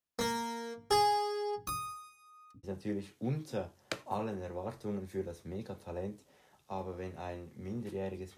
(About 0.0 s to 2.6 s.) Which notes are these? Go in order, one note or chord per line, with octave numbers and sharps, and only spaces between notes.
A#3
G#4
D#6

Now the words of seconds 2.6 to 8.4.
ist natürlich unter allen Erwartungen für das Megatalent, aber wenn ein minderjähriges